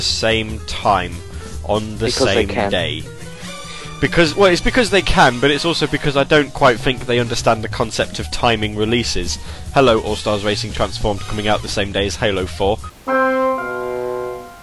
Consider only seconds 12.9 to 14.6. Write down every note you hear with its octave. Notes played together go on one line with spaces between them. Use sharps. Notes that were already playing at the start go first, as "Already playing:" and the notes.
C4 G5 C6 E6
B2 F5